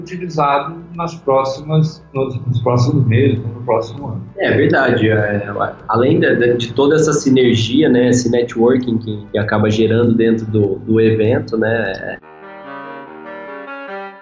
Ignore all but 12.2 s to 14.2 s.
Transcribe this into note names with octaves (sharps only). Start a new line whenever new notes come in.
D#2
G3
C#3
D#2
D#2
G3
C#3
C#4
G3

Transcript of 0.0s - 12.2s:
utilizado nas próximas, nos, nos próximos meses, no próximo ano. É verdade. É, além de, de, toda essa sinergia, né, esse networking que, que acaba gerando dentro dentro do, do evento, né?